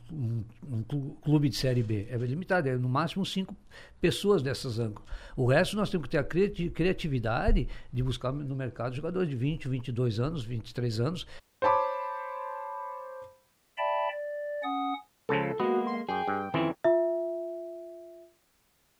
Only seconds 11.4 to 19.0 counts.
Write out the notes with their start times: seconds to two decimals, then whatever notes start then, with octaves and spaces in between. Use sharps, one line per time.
11.62 C5 C#5 A5 B5 D6
13.78 D5 E5 G5 A5 B5
14.11 D5
14.63 C#4 F#5 D#6
15.29 C#2 C#3 F3 A4
15.60 G#3 A#3 B3 F#4
15.87 C6
16.09 F#2 G#4 G5
16.28 G2
16.54 F2 D#3 E3 C4 C#4 E4
16.84 F4 E5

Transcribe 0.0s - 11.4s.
um- um clu- clube de Série B, é limitado, é no máximo cinco pessoas dessas âncoras. O resto nós temos que ter a criati- criatividade de buscar no mercado jogadores de 20, 22 anos, 23 anos,